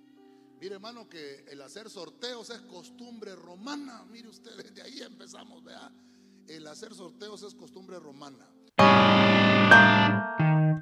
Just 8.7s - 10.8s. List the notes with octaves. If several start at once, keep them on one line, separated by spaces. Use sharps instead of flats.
A2 G3 C#4 D4 D#5
A3 A#3 G6
D#3